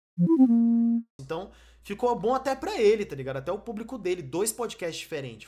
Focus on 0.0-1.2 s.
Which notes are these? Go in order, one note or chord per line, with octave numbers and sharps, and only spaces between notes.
F3
E4
C4
A#3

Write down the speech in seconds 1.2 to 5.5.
Então ficou bom até pra ele, tá ligado? Até o público dele. Dois podcasts diferentes.